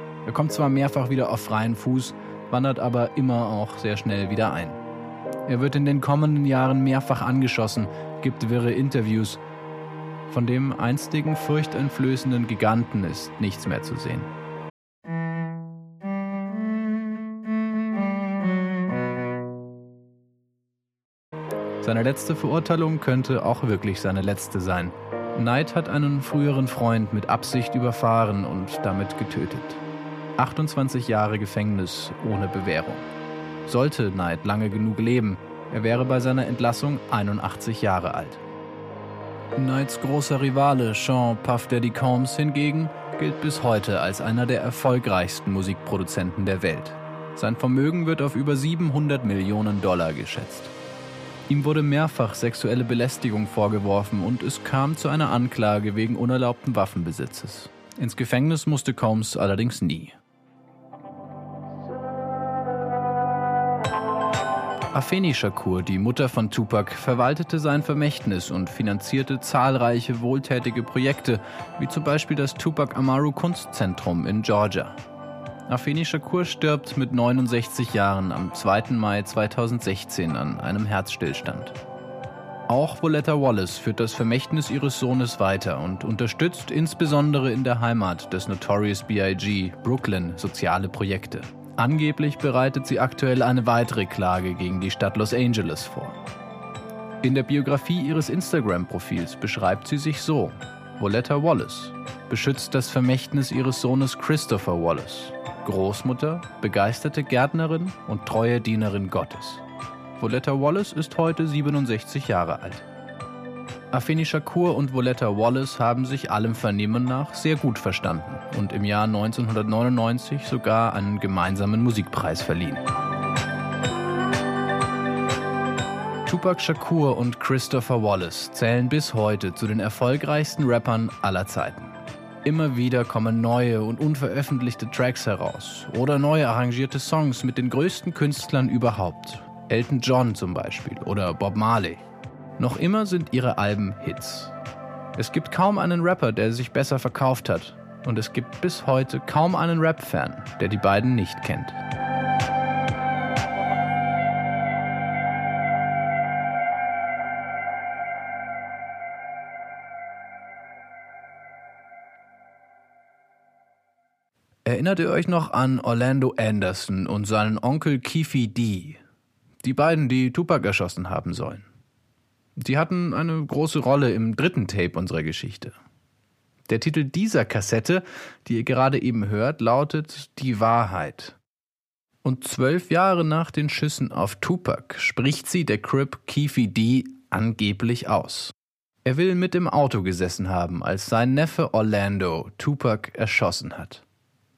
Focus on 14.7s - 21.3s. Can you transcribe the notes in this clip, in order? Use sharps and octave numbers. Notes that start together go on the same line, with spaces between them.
E3
G3
A3
A3
G3
F#3
B2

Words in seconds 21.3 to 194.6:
Seine letzte Verurteilung könnte auch wirklich seine letzte sein. Knight hat einen früheren Freund mit Absicht überfahren und damit getötet. 28 Jahre Gefängnis ohne Bewährung. Sollte Knight lange genug leben, er wäre bei seiner Entlassung 81 Jahre alt. Knights großer Rivale Sean Puff Daddy Combs hingegen gilt bis heute als einer der erfolgreichsten Musikproduzenten der Welt. Sein Vermögen wird auf über 700 Millionen Dollar geschätzt. Ihm wurde mehrfach sexuelle Belästigung vorgeworfen und es kam zu einer Anklage wegen unerlaubten Waffenbesitzes. Ins Gefängnis musste Combs allerdings nie. Afeni Shakur, die Mutter von Tupac, verwaltete sein Vermächtnis und finanzierte zahlreiche wohltätige Projekte, wie zum Beispiel das Tupac Amaru Kunstzentrum in Georgia. Afeni Shakur stirbt mit 69 Jahren am 2. Mai 2016 an einem Herzstillstand. Auch Voletta Wallace führt das Vermächtnis ihres Sohnes weiter und unterstützt insbesondere in der Heimat des Notorious B.I.G. Brooklyn soziale Projekte. Angeblich bereitet sie aktuell eine weitere Klage gegen die Stadt Los Angeles vor. In der Biografie ihres Instagram-Profils beschreibt sie sich so: Voletta Wallace beschützt das Vermächtnis ihres Sohnes Christopher Wallace, Großmutter, begeisterte Gärtnerin und treue Dienerin Gottes. Voletta Wallace ist heute 67 Jahre alt. Afeni Shakur und Voletta Wallace haben sich allem Vernehmen nach sehr gut verstanden und im Jahr 1999 sogar einen gemeinsamen Musikpreis verliehen. Tupac Shakur und Christopher Wallace zählen bis heute zu den erfolgreichsten Rappern aller Zeiten. Immer wieder kommen neue und unveröffentlichte Tracks heraus oder neu arrangierte Songs mit den größten Künstlern überhaupt. Elton John zum Beispiel oder Bob Marley. Noch immer sind ihre Alben Hits. Es gibt kaum einen Rapper, der sich besser verkauft hat. Und es gibt bis heute kaum einen Rap-Fan, der die beiden nicht kennt. Erinnert ihr euch noch an Orlando Anderson und seinen Onkel Keefe D? Die beiden, die Tupac erschossen haben sollen. Sie hatten eine große Rolle im dritten Tape unserer Geschichte. Der Titel dieser Kassette, die ihr gerade eben hört, lautet Die Wahrheit. Und zwölf Jahre nach den Schüssen auf Tupac spricht sie der Crip Keefe D angeblich aus. Er will mit im Auto gesessen haben, als sein Neffe Orlando Tupac erschossen hat.